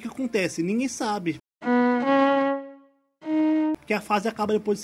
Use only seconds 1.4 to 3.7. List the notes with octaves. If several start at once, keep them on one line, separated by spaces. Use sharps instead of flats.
B3
C#4
D#4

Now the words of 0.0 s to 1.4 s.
que acontece? Ninguém sabe.